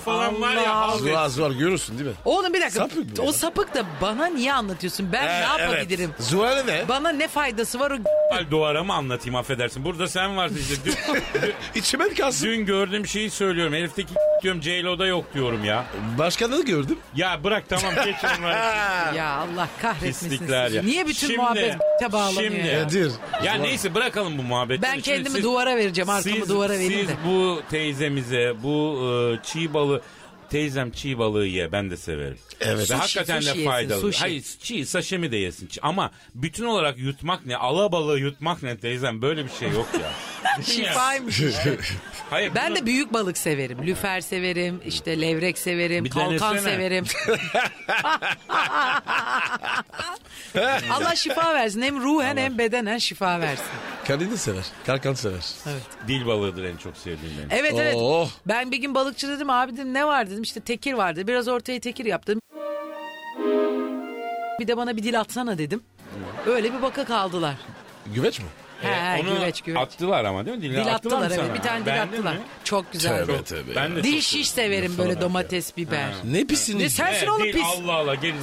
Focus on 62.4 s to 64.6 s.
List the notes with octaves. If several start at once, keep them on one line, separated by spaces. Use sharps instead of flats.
D#4 D5
A#5
B3 C4 D#4 E4 G#4 C5
A#4 F5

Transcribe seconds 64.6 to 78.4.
Bir de bana bir dil atsana dedim. Öyle bir baka kaldılar. Güveç mi? He, he, Onu güveç güveç. attılar ama değil mi? Dili Dil attılar, attılar evet. Bir tane dil Beğendin attılar. mi? Çok güzel. Tövbe tövbe. Ben de Dil şiş severim böyle domates, biber. Ne Ne pisiniz? sensin He, oğlum dil, pis. Allah Allah gelin.